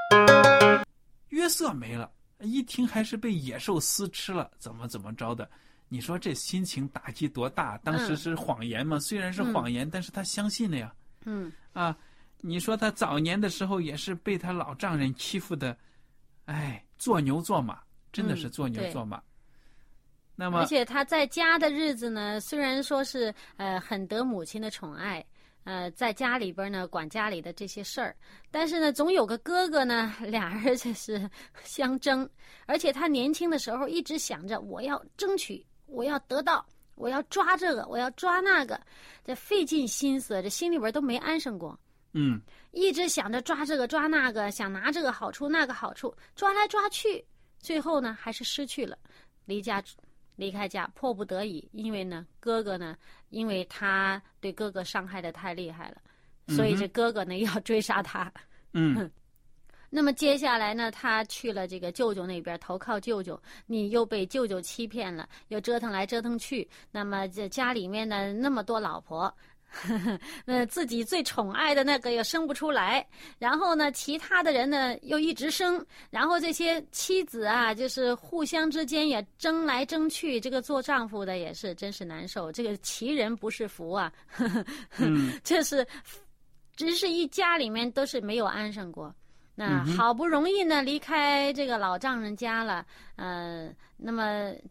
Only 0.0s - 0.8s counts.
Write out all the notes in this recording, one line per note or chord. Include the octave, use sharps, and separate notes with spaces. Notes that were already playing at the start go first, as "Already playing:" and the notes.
Already playing: F5
G#3
C#4
C#4
G#3